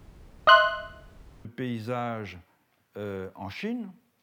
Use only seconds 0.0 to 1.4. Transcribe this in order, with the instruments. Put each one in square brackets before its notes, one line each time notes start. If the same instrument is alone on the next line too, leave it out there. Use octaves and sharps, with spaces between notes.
[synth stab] D#5 E5 C6 F#6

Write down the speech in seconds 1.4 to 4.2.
paysage en Chine,